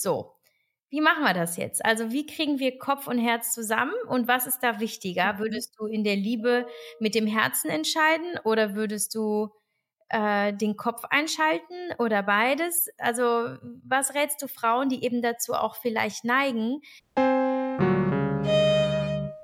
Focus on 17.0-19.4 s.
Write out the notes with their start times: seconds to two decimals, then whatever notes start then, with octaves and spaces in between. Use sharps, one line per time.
17.17 C4 C5 G#5
17.79 D2 A#2 F#3 G3 F#4
18.12 C#3
18.45 D#5